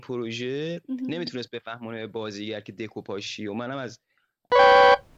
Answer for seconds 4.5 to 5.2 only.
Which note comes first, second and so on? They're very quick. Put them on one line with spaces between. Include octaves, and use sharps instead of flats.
B4 C#5 G5